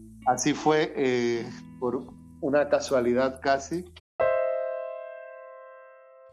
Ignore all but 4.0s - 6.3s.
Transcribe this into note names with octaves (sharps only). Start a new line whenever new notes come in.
C5 D#5 E5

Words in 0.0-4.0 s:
así fue, eh, por una casualidad casi,